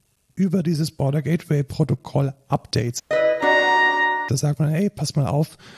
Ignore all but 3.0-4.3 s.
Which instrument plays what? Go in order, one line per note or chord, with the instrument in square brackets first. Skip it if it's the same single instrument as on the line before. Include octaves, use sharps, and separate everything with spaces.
[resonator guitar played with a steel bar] E4 B4 D#5
[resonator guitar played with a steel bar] D4 F#4 [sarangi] A#5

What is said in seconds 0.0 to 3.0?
über dieses Border Gateway Protokoll Updates.